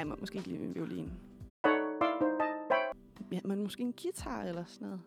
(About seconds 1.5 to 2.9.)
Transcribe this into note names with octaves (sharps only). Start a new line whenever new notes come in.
D#4 A4 C#5 D5 F#5 B5
E4 D5 F5 C6 D6 E6
D#4 C5
D#5 A5
C5 C#5 E5 G5 B5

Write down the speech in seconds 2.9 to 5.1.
Ja, men måske en guitar eller sådan noget.